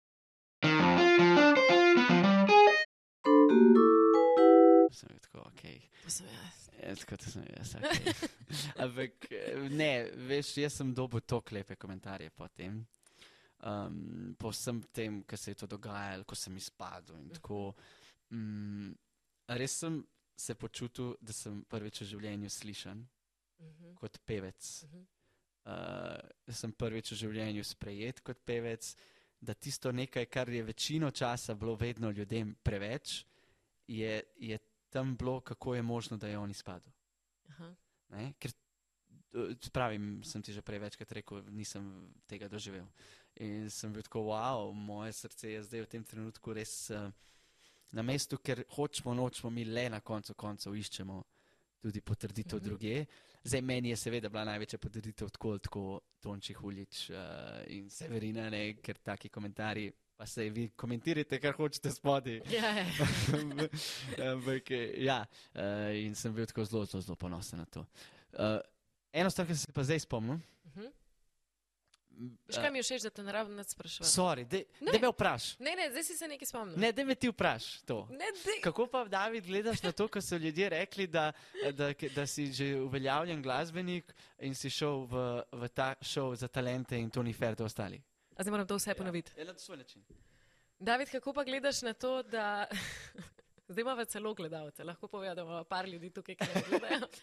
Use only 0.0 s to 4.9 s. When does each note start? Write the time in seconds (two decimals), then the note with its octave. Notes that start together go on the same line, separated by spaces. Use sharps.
0.64 D#3
0.80 F2
0.98 F4
1.19 F3
1.37 D4
1.57 C5
1.70 F4
1.97 B3
2.09 F3
2.23 G3
2.49 G#4
2.67 D#5
3.24 D4 A4 C5 B5 C6
3.49 A3 A#3 F#4 G4
3.75 E4 A4 C#6 D6 E6
4.14 B4 G#5
4.37 E4 G4 B4 F#5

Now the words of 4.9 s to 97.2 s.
Sem tako, okay. To sem jaz. Ja, tako, to sem jaz. Okay. Ampak ne, veš, jaz sem dobil to klepe komentarje potem. Um, po vsem tem, kar se je to dogajalo, ko sem izpadel. Tako, um, res sem se počutil, da sem prvič v življenju slišan uh mhm. -huh. kot pevec. Uh -huh. uh, sem prvič v življenju sprejet kot pevec da tisto nekaj, kar je večino časa bilo vedno ljudem preveč, je, je tam bilo, kako je možno, da je on izpadel. Ker, pravim, sem ti že prej večkrat rekel, nisem tega doživel. In sem bil tako, wow, moje srce je zdaj v tem trenutku res uh, na mestu, ker hočemo, nočemo mi le na koncu koncev iščemo tudi potrditev mm -hmm. druge. Zdaj, meni je seveda bila največja potrditev tako, tako Tonči Huljič uh, in Severina, ne, ker taki komentarji. Pa se vi komentirate, kar hočete spodaj. Ja, ja. Ampak, ja, uh, in sem bil tako zelo, zelo, zelo ponosen na to. Uh, eno stvar, ki sem se pa zdaj spomnil, uh mhm. -huh. Veš, kaj mi je všeč, da te ne rabim nad sprašovati? Sorry, da Ne. me vpraš. Ne, ne, zdaj si se nekaj spomnil. Ne, da me ti vpraš to. ne dej. Kako pa, David, gledaš na to, ko so ljudje rekli, da, da, da si že uveljavljen glasbenik in si šel v, v ta šov za talente in to ni fair, to ostali? A zdaj moram to vse ponoviti. Ja, na svoj način. David, kako pa gledaš na to, da. Zdaj imamo celo gledalce, lahko povedo, da imamo par ljudi tukaj, ki ne gledajo.